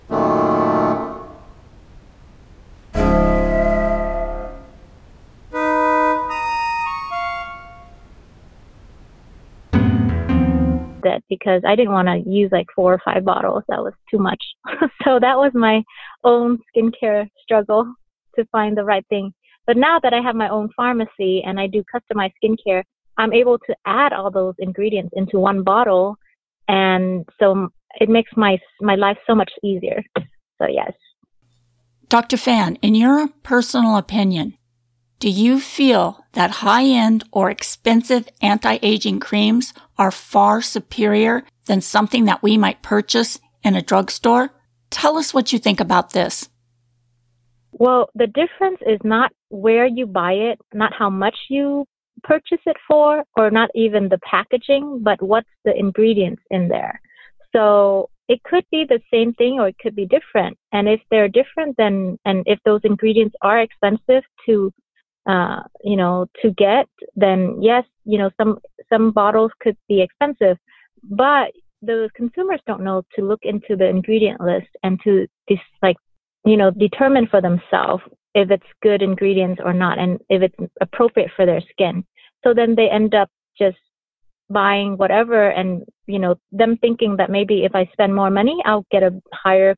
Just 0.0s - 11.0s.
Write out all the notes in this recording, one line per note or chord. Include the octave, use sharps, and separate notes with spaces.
F#2 A#2 D#3 A3
D1 G#2 C#3 F3 G#3 E5
D#4 B4
A#5 D#6
C#6
F5 C#6
F#2 A2 C3 B3
E2
D#2 F3 B3 C4